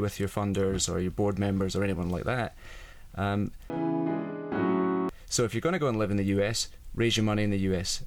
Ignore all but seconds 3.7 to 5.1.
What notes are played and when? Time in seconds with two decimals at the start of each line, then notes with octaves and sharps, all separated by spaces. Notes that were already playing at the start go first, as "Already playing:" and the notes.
Already playing: C#3 E3 B3
4.06 G#3 D4 G#4
4.52 A2 F#3 A3 C#4 F#4